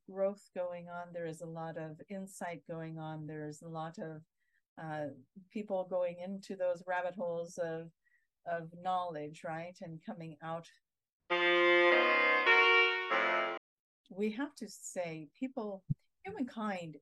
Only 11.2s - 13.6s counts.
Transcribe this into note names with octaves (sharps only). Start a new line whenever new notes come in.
F3
B3 C#4 D#4 C5
F#4 A#4
F2 A2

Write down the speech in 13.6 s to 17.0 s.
We have to say, people, humankind